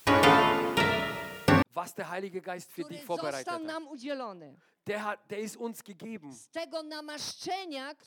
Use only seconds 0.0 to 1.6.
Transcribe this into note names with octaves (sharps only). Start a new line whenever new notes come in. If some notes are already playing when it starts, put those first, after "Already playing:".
A2 G#3 C#4 D4 B4 C#5
A3 B3 F4 A4 F5
A#4 D5 E5
C4 D4 C#5 E5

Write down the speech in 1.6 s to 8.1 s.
was der Heilige Geist für dich vorbereitet został hat. nam udzielony. Der, hat, der ist uns gegeben. Z tego namaszczenia